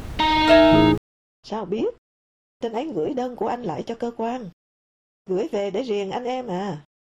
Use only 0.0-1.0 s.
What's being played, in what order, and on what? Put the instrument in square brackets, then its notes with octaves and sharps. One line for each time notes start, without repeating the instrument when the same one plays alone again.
[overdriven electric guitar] D#4 A#5
[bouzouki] A#4 E5 G#5
[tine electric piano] A1 A2 G#4